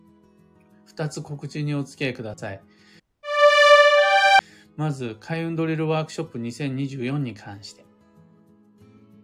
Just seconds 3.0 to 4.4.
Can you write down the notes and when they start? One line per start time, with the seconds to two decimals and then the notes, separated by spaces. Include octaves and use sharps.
3.23 D5
3.94 G5